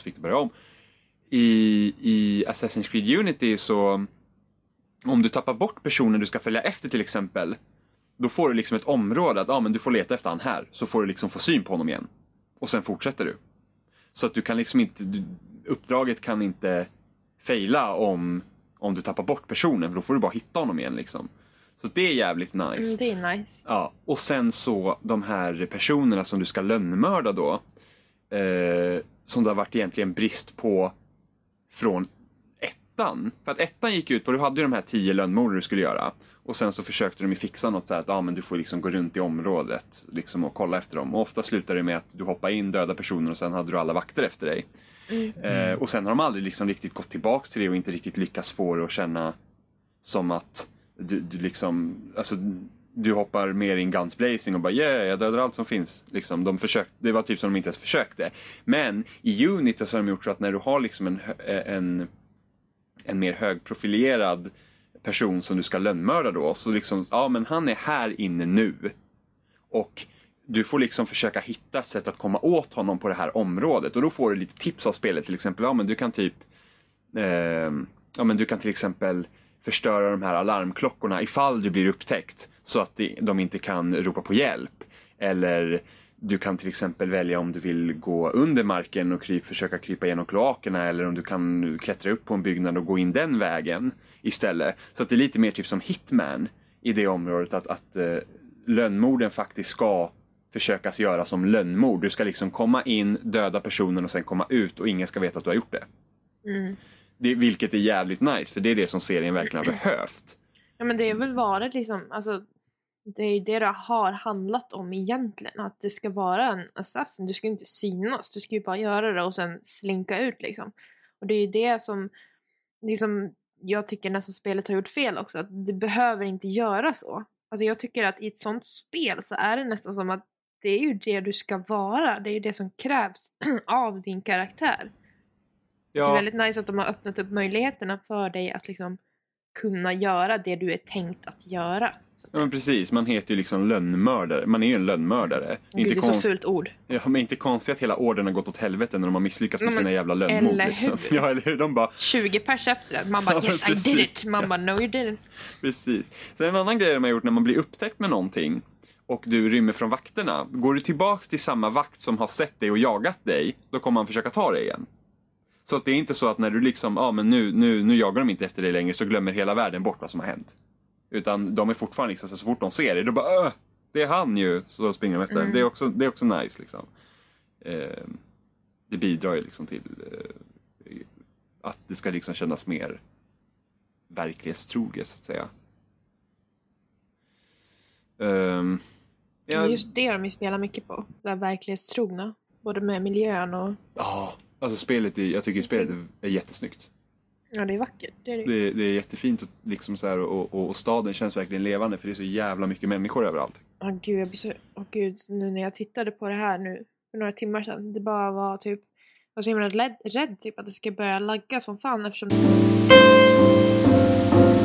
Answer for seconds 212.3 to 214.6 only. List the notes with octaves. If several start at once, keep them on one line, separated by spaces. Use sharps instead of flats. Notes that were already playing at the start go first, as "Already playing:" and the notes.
Already playing: A2 G3 D4
A2 G3 D4
A2 G3 D4 C5
A2 G3 D4
A1 G2 F3 C4 F4
A1 G2 F3 C4 F4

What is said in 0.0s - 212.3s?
så fick du börja om. I, I Assassin's Creed Unity så om du tappar bort personen du ska följa efter till exempel då får du liksom ett område att ah, men du får leta efter han här så får du liksom få syn på honom igen. Och sen fortsätter du. Så att du kan liksom inte, du, uppdraget kan inte faila om, om du tappar bort personen för då får du bara hitta honom igen liksom. Så det är jävligt nice. Mm, det är nice. Ja, och sen så de här personerna som du ska lönnmörda då. Eh, som det har varit egentligen brist på från ettan. För att ettan gick ut på, du hade ju de här tio lönnmord du skulle göra. Och sen så försökte de ju fixa något så här att ah, men du får liksom gå runt i området liksom, och kolla efter dem. Och ofta slutar det med att du hoppar in, döda personer och sen hade du alla vakter efter dig. Eh, och sen har de aldrig liksom riktigt gått tillbaks till det och inte riktigt lyckats få det att känna som att du, du liksom, alltså du hoppar mer in guns blazing och bara yeah, jag dödar allt som finns. Liksom, de försökte, det var typ som de inte ens försökte. Men i Unity så har de gjort så att när du har liksom en, eh, en, en mer högprofilerad person som du ska lönnmörda då, så liksom, ja men han är här inne nu. Och du får liksom försöka hitta ett sätt att komma åt honom på det här området och då får du lite tips av spelet. Till exempel, ja men du kan typ eh, Ja men du kan till exempel förstöra de här alarmklockorna ifall du blir upptäckt så att de- inte kan ropa på hjälp. Eller du kan till exempel välja om du vill gå under marken och kryp, försöka krypa igenom kloakerna eller om du kan klättra upp på en byggnad och gå in den vägen istället. Så att det är lite mer typ som Hitman i det området att, att eh, lönnmorden faktiskt ska försökas göra som lönnmord. Du ska liksom komma in, döda personen och sen komma ut och ingen ska veta att du har gjort det. Mm. det vilket är jävligt nice för det är det som serien verkligen har behövt. Ja men det är väl varit liksom, alltså det är ju det det har handlat om egentligen. Att det ska vara en assassin. Du ska inte synas. Du ska ju bara göra det och sen slinka ut liksom. Och det är ju det som liksom, jag tycker nästan spelet har gjort fel också. Att det behöver inte göra så. Alltså jag tycker att i ett sånt spel så är det nästan som att det är ju det du ska vara. Det är ju det som krävs av din karaktär. Det är Ja, väldigt nice att de har öppnat upp möjligheterna för dig att liksom kunna göra det du är tänkt att göra. Så ja men precis, man heter ju liksom lönnmördare. Man är ju en lönnmördare. Gud, det är så konst- fult ord. Ja, men inte konstigt att hela orden har gått åt helvete när de har misslyckats med men- sina jävla lönnmord. eller Liksom. hur? Ja, eller hur? De bara, 20 pers efter det. Man bara Ja, yes I precis. did it. Man bara no you didn't. precis. Sen en annan grej de har gjort när man blir upptäckt med någonting och du rymmer från vakterna. Går du tillbaks till samma vakt som har sett dig och jagat dig, då kommer han försöka ta dig igen. Så att det är inte så att när du liksom, ja ah, men nu, nu, nu jagar de inte efter dig längre så glömmer hela världen bort vad som har hänt. Utan de är fortfarande liksom, så fort de ser dig, då bara Åh, det är han ju! Så då springer de efter. Mm. Det, är också, det är också nice liksom. Eh, det bidrar ju liksom till eh, att det ska liksom kännas mer verklighetstroget så att säga. Ehm, ja, Just det de ju spelar mycket på. Så här verklighetstrogna. Både med miljön och... ja, alltså spelet är, jag tycker spelet är jättesnyggt. Ja det är vackert. Det är det. Det, det är jättefint och, liksom så här, och, och, och staden känns verkligen levande för det är så jävla mycket människor överallt. Åh gud, jag blir så... Åh gud, nu när jag tittade på det här nu för några timmar sedan. Det bara var typ... Jag var så himla rädd, rädd typ att det ska börja lagga som fan eftersom